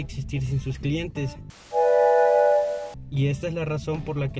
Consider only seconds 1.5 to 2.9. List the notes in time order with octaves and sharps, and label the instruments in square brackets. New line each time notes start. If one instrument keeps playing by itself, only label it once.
[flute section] B4 D5 E5 G#5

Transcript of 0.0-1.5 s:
existir sin sus clientes